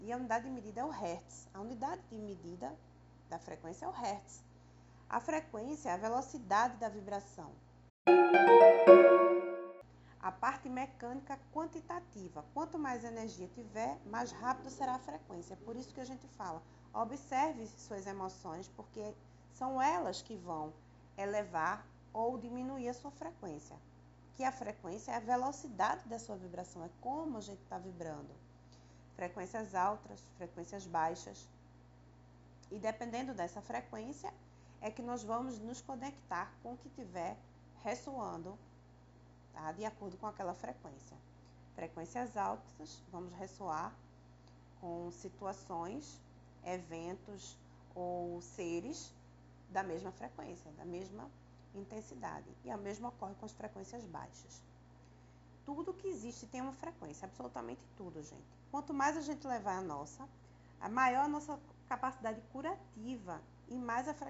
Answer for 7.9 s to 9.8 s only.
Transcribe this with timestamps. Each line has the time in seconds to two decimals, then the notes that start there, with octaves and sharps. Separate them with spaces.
8.07 F4 G#5
8.34 G5
8.47 A#4
8.60 E5
8.87 F4 C#5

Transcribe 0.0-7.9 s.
E a unidade de medida é o Hertz. A unidade de medida da frequência é o Hertz. A frequência é a velocidade da vibração.